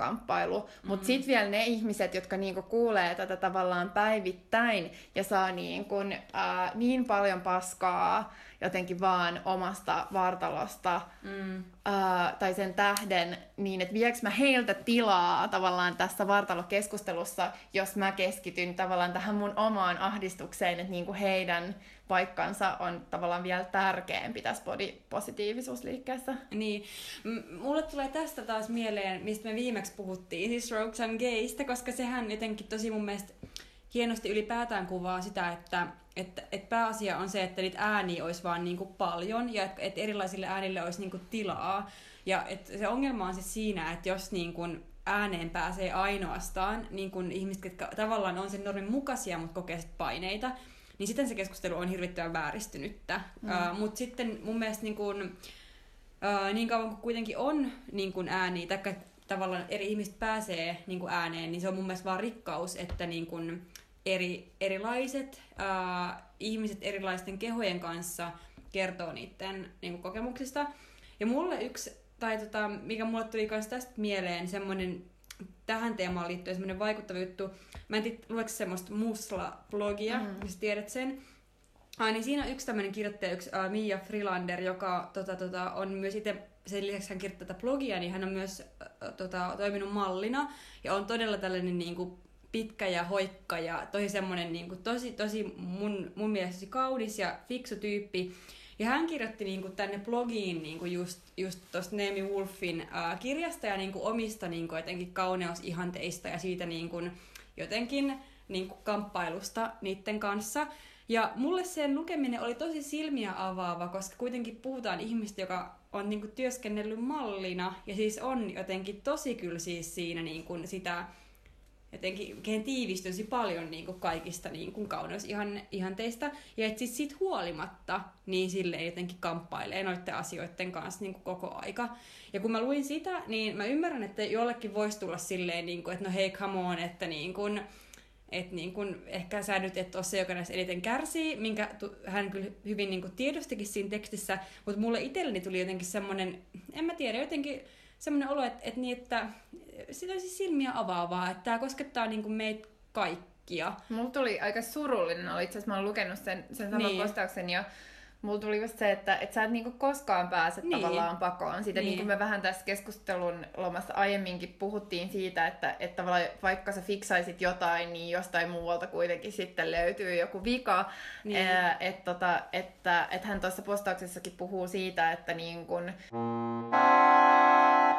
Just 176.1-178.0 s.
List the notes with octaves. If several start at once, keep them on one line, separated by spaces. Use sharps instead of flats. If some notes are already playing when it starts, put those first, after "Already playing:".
A#2
C4 D4 F4 E5 F#5 G#5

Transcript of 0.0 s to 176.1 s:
kamppailu. Mm-hmm. Mutta sitten vielä ne ihmiset, jotka niinku kuulee tätä tavallaan päivittäin ja saa niinku, ää, niin paljon paskaa jotenkin vaan omasta vartalosta mm. ää, tai sen tähden, niin että vieks mä heiltä tilaa tavallaan tässä vartalokeskustelussa, jos mä keskityn tavallaan tähän mun omaan ahdistukseen, että niinku heidän paikkansa on tavallaan vielä tärkeämpi tässä body-positiivisuusliikkeessä. Niin. M- mulle tulee tästä taas mieleen, mistä me viimeksi puhuttiin, siis Roxanne Gaystä, koska sehän jotenkin tosi mun mielestä hienosti ylipäätään kuvaa sitä, että, että, että pääasia on se, että niitä ääniä olisi vaan niin kuin paljon ja että, että erilaisille äänille olisi niin kuin tilaa. Ja että se ongelma on siis siinä, että jos niin kuin ääneen pääsee ainoastaan niin kuin ihmiset, jotka tavallaan on sen normin mukaisia, mutta kokee paineita, niin sitten se keskustelu on hirvittävän vääristynyttä. Mm. Uh, mutta sitten mun mielestä niin, kuin, uh, niin kauan kuin kuitenkin on niin kuin ääniä, tai tavallaan eri ihmiset pääsee niin kuin ääneen, niin se on mun mielestä vaan rikkaus, että niin kuin eri, erilaiset uh, ihmiset erilaisten kehojen kanssa kertoo niiden niin kokemuksista. Ja mulle yksi, tai tota, mikä mulle tuli myös tästä mieleen, semmoinen tähän teemaan liittyen semmoinen vaikuttava juttu. Mä en tiedä, lueeko semmoista Musla-blogia, mm. jos tiedät sen. Ah, niin siinä on yksi tämmöinen kirjoittaja, yksi uh, Mia Frilander, joka tota, tota, on myös itse, sen lisäksi hän kirjoittaa tätä blogia, niin hän on myös uh, tota, toiminut mallina ja on todella tällainen niin kuin, pitkä ja hoikka ja tosi semmoinen niin kuin, tosi, tosi mun, mun mielestä kaunis ja fiksu tyyppi. Ja hän kirjoitti niin kuin, tänne blogiin niin kuin just, just tuosta Neemi Wolfin äh, kirjasta ja niin kuin, omista niin kuin, jotenkin kauneusihanteista ja siitä niin kuin, jotenkin niin kuin, kamppailusta niiden kanssa. Ja mulle sen lukeminen oli tosi silmiä avaava, koska kuitenkin puhutaan ihmistä, joka on niin kuin, työskennellyt mallina ja siis on jotenkin tosi kyllä siis siinä niin kuin, sitä jotenkin, kehen tiivistyisi paljon niin kuin kaikista niin kuin kauneusihanteista. Ja että sit, sit huolimatta niin sille jotenkin kamppailee noiden asioiden kanssa niin kuin koko aika. Ja kun mä luin sitä, niin mä ymmärrän, että jollekin voisi tulla silleen, niin kuin, että no hei, come on, että niin kuin, että niin kun, ehkä sä nyt et ole se, joka näistä eniten kärsii, minkä tu, hän kyllä hyvin niin tiedostikin siinä tekstissä, mutta mulle itselleni tuli jotenkin semmoinen, en mä tiedä, jotenkin semmoinen olo, että, että, niin, että sitä olisi silmiä avaavaa, että tämä koskettaa niin kuin meitä kaikkia. Mulla tuli aika surullinen, oli itse asiassa mä olen lukenut sen, sen saman niin. postauksen jo, mulla tuli just se, että, että sä et niinku koskaan pääse niin. tavallaan pakoon. Siitä niin. niin kuin me vähän tässä keskustelun lomassa aiemminkin puhuttiin siitä, että, että tavallaan vaikka sä fiksaisit jotain, niin jostain muualta kuitenkin sitten löytyy joku vika. Niin. Ää, et, tota, että, että hän tuossa postauksessakin puhuu siitä, että niin kun